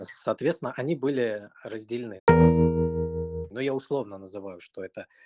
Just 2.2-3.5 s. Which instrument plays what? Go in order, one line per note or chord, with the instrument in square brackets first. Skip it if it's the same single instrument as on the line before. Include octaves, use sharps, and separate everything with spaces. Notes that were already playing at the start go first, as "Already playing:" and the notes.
[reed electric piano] E2 A#4